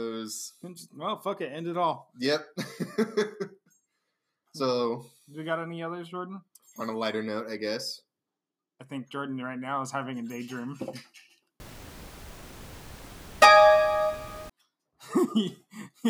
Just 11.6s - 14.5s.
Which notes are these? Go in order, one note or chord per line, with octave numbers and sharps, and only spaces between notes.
D#5 G#5 D6